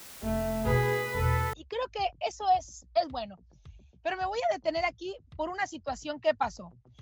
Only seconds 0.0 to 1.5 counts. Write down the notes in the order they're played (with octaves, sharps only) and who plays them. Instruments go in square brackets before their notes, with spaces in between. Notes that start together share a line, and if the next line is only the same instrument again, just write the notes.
[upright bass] F1 [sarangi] A3
[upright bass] B2 D#4 [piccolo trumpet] G#4 [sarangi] B4
[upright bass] E2 B2 [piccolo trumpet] A4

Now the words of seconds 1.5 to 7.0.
Y creo que eso es, es bueno. Pero me voy a detener aquí por una situación que pasó.